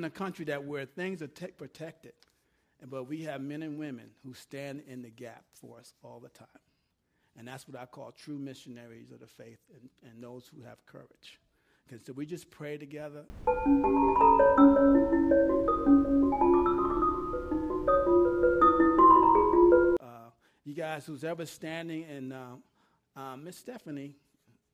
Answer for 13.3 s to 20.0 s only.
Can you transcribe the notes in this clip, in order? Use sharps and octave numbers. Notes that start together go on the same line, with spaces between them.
B4 A5
C#4
G4 A5
A#5
G4
A5
B5
A4 A#5
C#5
C#4 E6
C#5
E4
E4
C#5
F#4
A#4 D#6
C#4
C#5
F#4
G#5
F4 A5
D6
F4
E6
F#4 D#6
C#6
D6
D#4
D#6
F#4
B4
D#4
F#4
C#5 D#6
F4
B4
B4
E4 D#6
E4
F#4 C6
B5
F#4
A#5
G#4
F4
B4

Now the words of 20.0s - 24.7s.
Uh, you guys, who's ever standing, and uh, uh, Miss Stephanie,